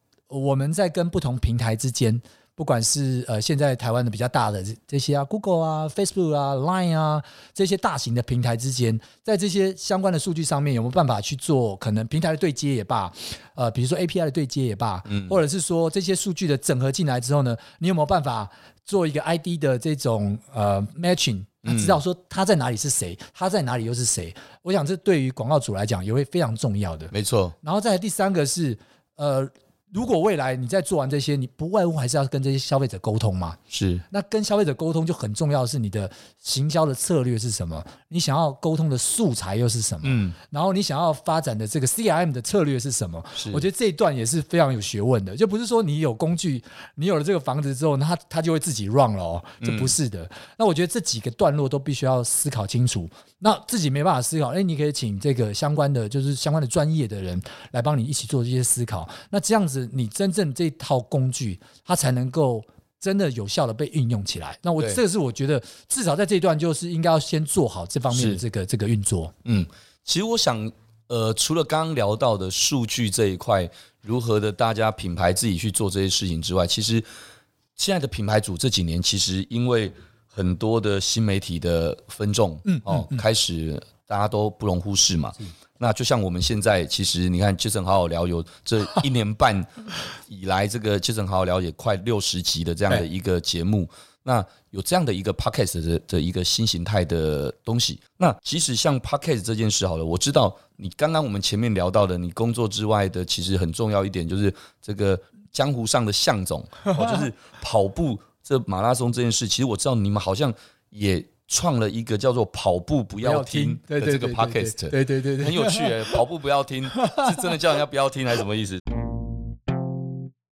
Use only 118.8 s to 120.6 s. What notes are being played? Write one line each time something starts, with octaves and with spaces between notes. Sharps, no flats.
A1 A#2
C3 F3